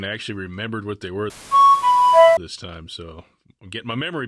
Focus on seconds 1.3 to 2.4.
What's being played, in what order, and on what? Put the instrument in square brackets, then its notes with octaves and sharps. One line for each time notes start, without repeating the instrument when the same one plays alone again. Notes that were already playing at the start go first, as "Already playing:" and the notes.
[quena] C#6
B5
[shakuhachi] E5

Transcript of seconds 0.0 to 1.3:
and I actually remembered what they were